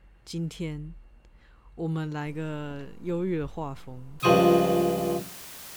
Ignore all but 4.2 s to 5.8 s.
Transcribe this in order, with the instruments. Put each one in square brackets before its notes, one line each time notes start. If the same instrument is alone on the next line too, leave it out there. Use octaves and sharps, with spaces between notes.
[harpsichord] C#2 G2 F3 C5 C#6 D#6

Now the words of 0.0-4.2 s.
今天我们来个忧郁的画风，